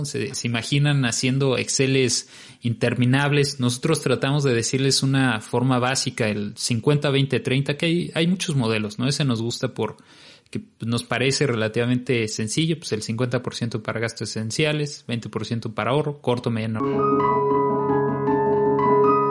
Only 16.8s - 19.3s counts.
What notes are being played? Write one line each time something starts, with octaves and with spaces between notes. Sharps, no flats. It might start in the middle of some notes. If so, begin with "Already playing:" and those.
Already playing: C#3 C#6
G#3
D#6
C#3
B5
C#6
G#3
C#3 B5
G#3
A5
C#3 G#5
G#3
C#3 A5
G#3
A5
C#3
B5
G#3
C#3 D#6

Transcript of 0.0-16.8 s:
Se, se, imaginan haciendo Exceles interminables. Nosotros tratamos de decirles una forma básica, el 50, 20, 30, que hay, hay muchos modelos, ¿no? Ese nos gusta por, que nos parece relativamente sencillo, pues el 50% para gastos esenciales, 20% para ahorro, corto, mediano